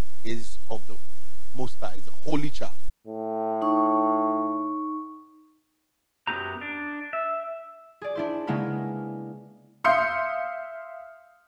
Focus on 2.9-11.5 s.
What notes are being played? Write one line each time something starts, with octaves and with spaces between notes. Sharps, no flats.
A2
D#4 C#6
F#2 F#3 B3 D#4 G4 A#5
D4
E5
G#4 D5
D4 E4 C5
C#3 G#3 A#3 B3 E4 B4
E5 F5 C6 D#6 G6 C#7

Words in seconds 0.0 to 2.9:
is of the Most High, is a holy child.